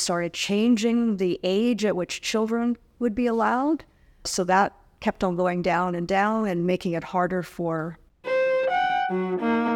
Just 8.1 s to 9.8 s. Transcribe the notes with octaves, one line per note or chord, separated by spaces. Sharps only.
C5
F#5 G5
F#3 F#4
A#3 D#4